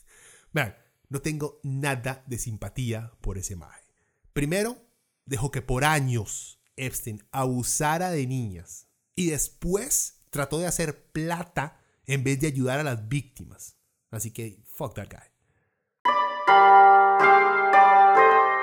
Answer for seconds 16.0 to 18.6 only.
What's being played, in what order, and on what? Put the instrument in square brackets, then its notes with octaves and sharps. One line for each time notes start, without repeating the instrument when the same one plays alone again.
[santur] D5 B5
G3 A#4 F5 B5
G#3 G4 E5 F5
G3 D5
A4 C5 D#5
G5